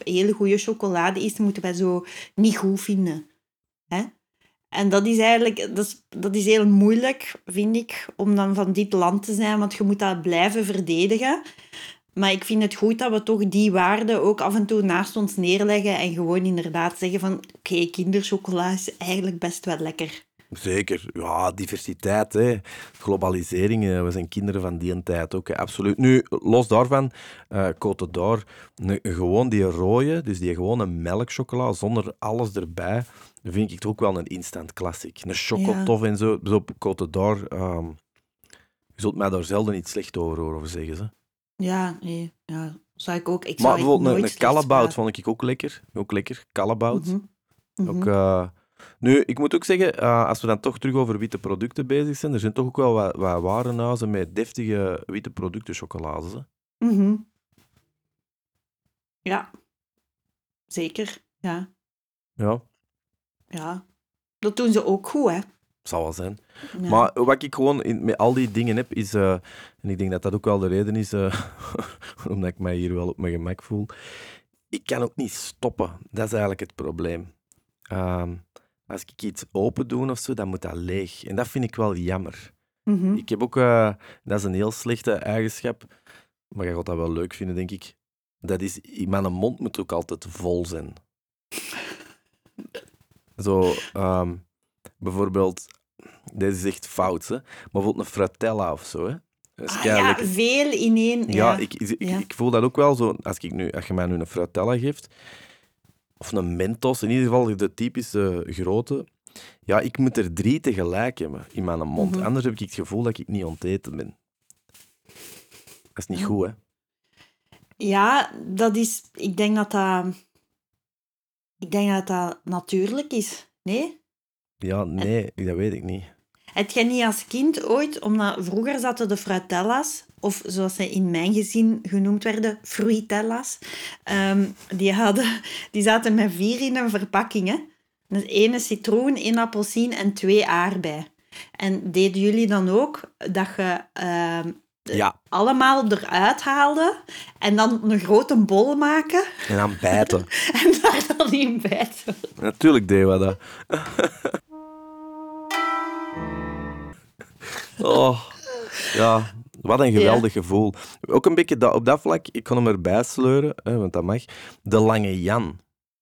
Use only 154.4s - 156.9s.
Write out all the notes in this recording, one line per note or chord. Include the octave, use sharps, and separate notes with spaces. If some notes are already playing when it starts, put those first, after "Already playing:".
D#4
E4 G4
D2 E3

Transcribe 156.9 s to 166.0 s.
oh, ja, wat een geweldig gevoel. Ook een beetje dat, op dat vlak, ik kon hem erbij sleuren, hè, want dat mag. De Lange Jan.